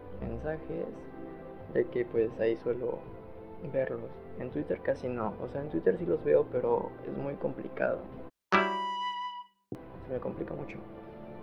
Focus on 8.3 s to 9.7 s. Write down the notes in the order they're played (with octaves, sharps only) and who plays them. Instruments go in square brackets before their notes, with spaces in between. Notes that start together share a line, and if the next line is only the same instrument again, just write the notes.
[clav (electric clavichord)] F#3 G3 E4 [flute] B5